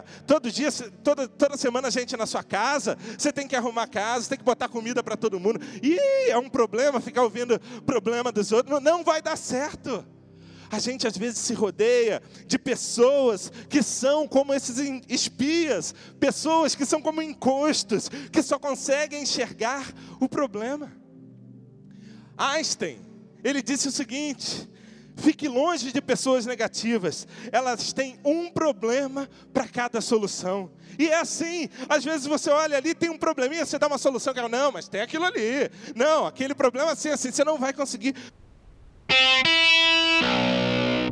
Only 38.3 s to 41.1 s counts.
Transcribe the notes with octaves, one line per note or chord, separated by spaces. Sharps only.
C4
E4
B1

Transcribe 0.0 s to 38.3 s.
Todo dia, toda, toda semana a gente na sua casa, você tem que arrumar a casa, tem que botar comida para todo mundo. E é um problema ficar ouvindo problema dos outros, não, não vai dar certo. A gente às vezes se rodeia de pessoas que são como esses espias, pessoas que são como encostos, que só conseguem enxergar o problema. Einstein ele disse o seguinte: fique longe de pessoas negativas, elas têm um problema para cada solução. E é assim, às vezes você olha ali, tem um probleminha, você dá uma solução, que não, mas tem aquilo ali. Não, aquele problema assim, assim, você não vai conseguir.